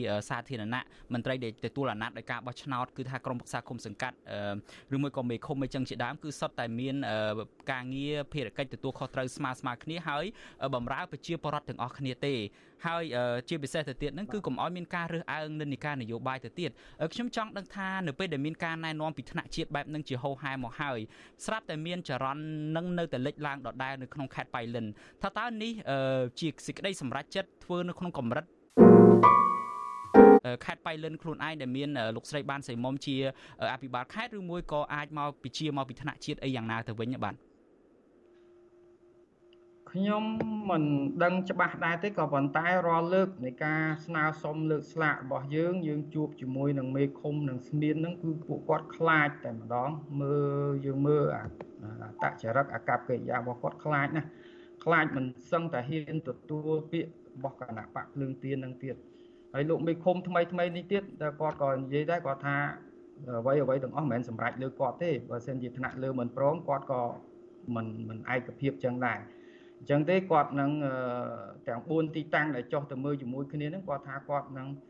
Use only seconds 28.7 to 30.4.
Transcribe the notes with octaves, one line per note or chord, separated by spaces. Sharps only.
A#2 F#3 G#3 A#3 B3
B5 C#6 D6
G#3 B3 C#4 A4 A#4 G5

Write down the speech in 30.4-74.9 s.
ខេត្តបៃលិនខ្លួនឯងដែលមានលោកស្រីបានសៃមុំជាអភិបាលខេត្តឬមួយក៏អាចមកពីជាមកពីថ្នាក់ជាតិអីយ៉ាងណាទៅវិញបាទខ្ញុំមិនដឹងច្បាស់ដែរទេក៏ប៉ុន្តែរាល់លើកនៃការស្នើសុំលើកស្លាករបស់យើងយើងជួបជាមួយនឹងមេឃុំនិងស្មៀនហ្នឹងគឺពួកគាត់ខ្លាចតែម្ដងមើលយើងមើលអាតចរិតអាកប្បកិរិយារបស់គាត់ខ្លាចណាស់ខ្លាចមិនសឹងតែហ៊ានទទួលពាក្យរបស់គណៈបកភ្លើងទៀននឹងទៀតហើយលោកមេឃុំថ្មីថ្មីនេះទៀតតែគាត់ក៏និយាយដែរគាត់ថាអ្វីអ្វីទាំងអស់មិនមែនសម្រេចលើគាត់ទេបើសិនជាថ្នាក់លើមិនព្រមគាត់ក៏មិនមិនឯកភាពចឹងដែរអញ្ចឹងទេគាត់នឹង ទាំង4ទីតាំងដែលចុះទៅមើលជាមួយគ្នានឹងគាត់ថាគាត់នឹង